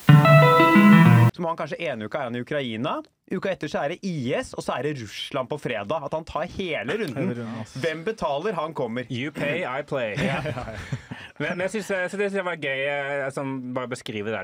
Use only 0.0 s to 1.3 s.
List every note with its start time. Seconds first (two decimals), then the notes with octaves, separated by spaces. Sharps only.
0.09 D3
0.25 E5
0.42 B4
0.60 E4
0.75 G#3
0.92 E3
1.05 A#2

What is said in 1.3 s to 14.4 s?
Så må han kanskje ene uka er han i Ukraina, uka etter så er det IS, og så er det Russland på fredag. At han tar hele runden. Hvem betaler, han kommer. You pay, I play. Men, men jeg synes, så det synes jeg var gøy eh, sånn, bare beskrive det